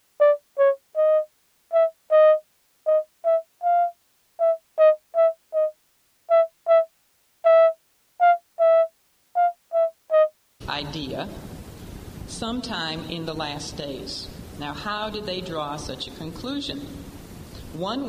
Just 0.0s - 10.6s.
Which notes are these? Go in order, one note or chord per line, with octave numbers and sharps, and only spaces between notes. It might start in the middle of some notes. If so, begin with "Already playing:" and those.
D5
C#5
D#5
E5
D#5
D#5
E5
F5
E5
D#5
E5
D#5
E5
E5
E5
F5
E5
F5
E5
D#5